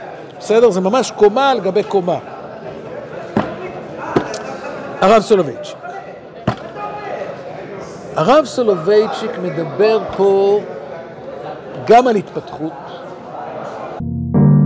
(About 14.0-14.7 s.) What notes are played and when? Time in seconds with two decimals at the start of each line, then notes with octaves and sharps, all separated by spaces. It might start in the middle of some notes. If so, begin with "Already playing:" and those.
Already playing: F2 C3 E3 A#3
14.34 D2 D3 G3 A#3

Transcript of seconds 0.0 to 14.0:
בסדר? זה ממש קומה על גבי קומה. הרב סולובייצ'יק. הרב סולובייצ'יק מדבר פה גם על התפתחות,